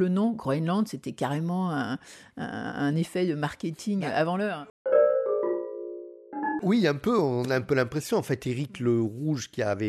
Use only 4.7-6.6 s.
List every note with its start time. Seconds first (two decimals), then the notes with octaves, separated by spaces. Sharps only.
4.86 C5
4.92 A#4 D5
5.09 C5
5.26 G#4
5.43 F4
6.33 D4
6.43 D#4